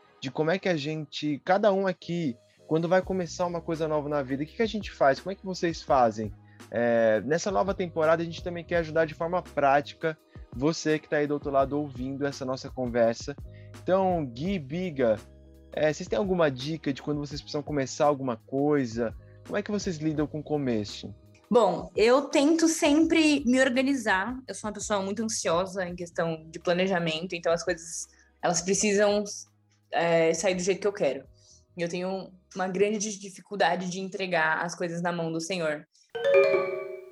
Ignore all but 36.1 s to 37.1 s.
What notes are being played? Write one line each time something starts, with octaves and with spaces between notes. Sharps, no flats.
A#4
C#5
G4
D#5
F#4